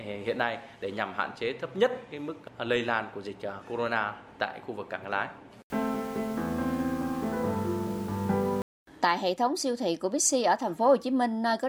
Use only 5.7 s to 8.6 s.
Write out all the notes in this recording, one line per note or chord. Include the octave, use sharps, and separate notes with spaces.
A3 C4 A4
A3
A3
E2
C4
C4
C4
A3
B4
G2 A3 A4
F3
G2
G2
G3 B3 G4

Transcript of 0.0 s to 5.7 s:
hiện nay để nhằm hạn chế thấp nhất cái mức lây lan của dịch ờ, corona tại khu vực cảng Lái.